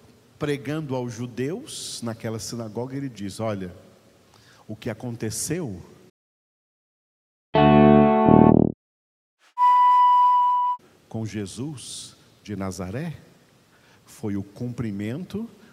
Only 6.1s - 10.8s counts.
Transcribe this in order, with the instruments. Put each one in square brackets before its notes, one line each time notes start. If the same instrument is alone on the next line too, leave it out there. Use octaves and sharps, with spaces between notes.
[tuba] D2 [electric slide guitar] A3 F#4
[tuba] D#1
[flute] B5